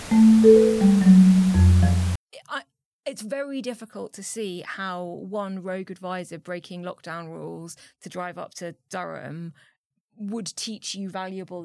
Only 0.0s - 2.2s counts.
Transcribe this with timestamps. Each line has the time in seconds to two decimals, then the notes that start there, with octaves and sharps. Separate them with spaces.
0.11 A3
0.44 A4
0.56 B4
0.81 G3
1.01 F#3
1.54 F2
1.83 F3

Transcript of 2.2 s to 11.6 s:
I, it's very difficult to see how one rogue advisor breaking lockdown rules to drive up to Durham would teach you valuable mm.